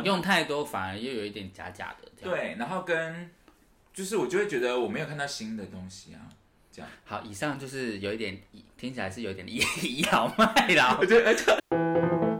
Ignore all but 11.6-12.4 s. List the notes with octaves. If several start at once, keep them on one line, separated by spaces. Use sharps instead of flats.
E3
E3
F3
E3
A3